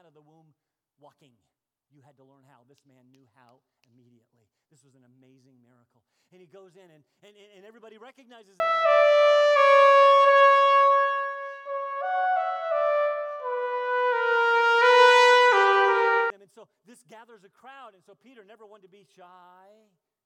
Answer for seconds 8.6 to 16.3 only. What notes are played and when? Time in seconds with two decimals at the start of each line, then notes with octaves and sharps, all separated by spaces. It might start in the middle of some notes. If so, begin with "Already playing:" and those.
Already playing: E5
8.86 D5
9.56 C#5
10.27 C#5
11.67 C#5
12.03 F#5
12.37 E5
12.72 D5
13.42 B4
14.13 A#4
14.82 B4
15.53 G4
15.87 A#4